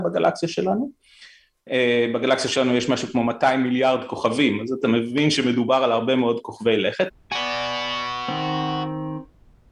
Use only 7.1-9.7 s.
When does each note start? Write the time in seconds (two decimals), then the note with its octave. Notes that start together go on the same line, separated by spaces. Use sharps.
7.32 F#4 B4 D5 G#5
8.28 D#3 C4